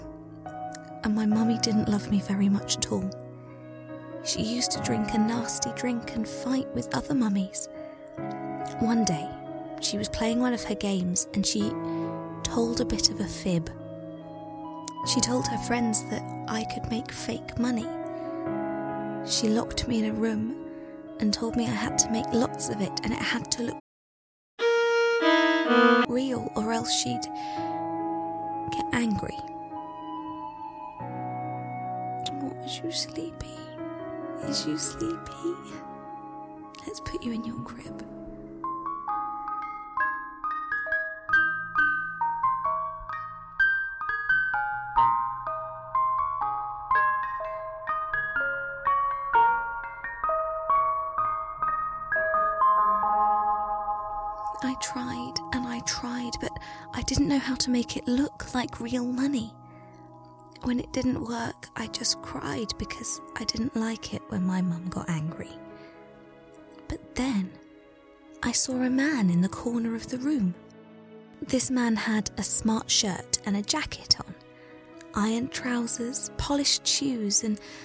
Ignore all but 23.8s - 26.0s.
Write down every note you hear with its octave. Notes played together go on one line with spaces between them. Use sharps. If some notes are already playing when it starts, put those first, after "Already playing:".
A#4
D#4 E4
A#3 B3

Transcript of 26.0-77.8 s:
real or else she'd get angry. Is you sleepy? Is you sleepy? Let's put you in your crib. I tried and I tried, but I didn't know how to make it look like real money. When it didn't work, I just cried because I didn't like it when my mum got angry. But then I saw a man in the corner of the room. This man had a smart shirt and a jacket on, ironed trousers, polished shoes, and